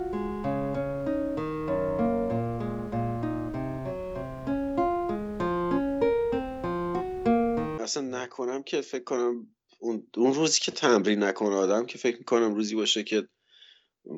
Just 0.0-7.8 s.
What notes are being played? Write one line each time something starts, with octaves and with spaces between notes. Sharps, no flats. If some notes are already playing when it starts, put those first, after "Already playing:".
Already playing: F4 F#4
G#3
C#3
C#4
D#4
D#3
F#2
A#3
A#2
G#3
A#2
D#4
C3
F#3
C3
C#4
F4
G#3
F3
C#4
A#4
C4
F3
F#4
A#3
D#3